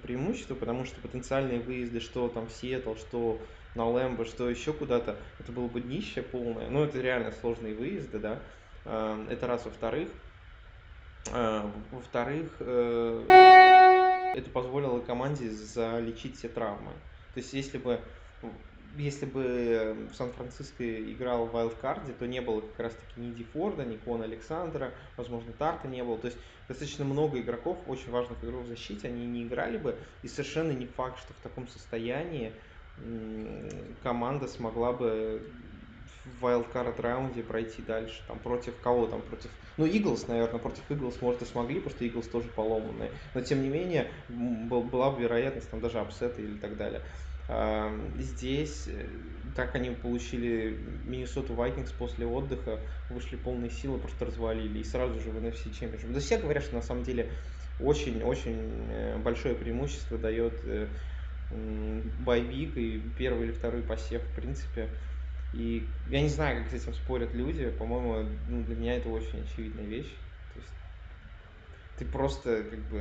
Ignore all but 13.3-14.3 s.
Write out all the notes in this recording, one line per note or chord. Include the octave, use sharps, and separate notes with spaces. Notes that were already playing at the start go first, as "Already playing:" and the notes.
Already playing: F#4